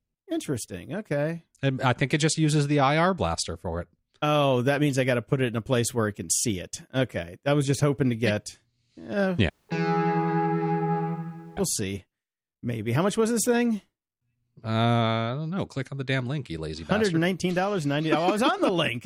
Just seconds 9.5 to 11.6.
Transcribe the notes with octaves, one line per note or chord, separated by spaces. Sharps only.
E3 F3 E4 G#4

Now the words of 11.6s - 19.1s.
We'll see. Maybe how much was this thing? Uh, I don't know. Click on the damn link, you lazy Hundred bastard. nineteen dollars ninety. Oh, I was on the link.